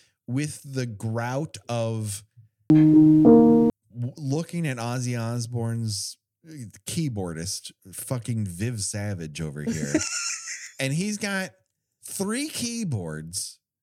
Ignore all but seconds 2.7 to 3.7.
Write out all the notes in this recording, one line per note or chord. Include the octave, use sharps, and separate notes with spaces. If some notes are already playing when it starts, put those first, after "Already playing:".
Already playing: D#3
D#3
A#3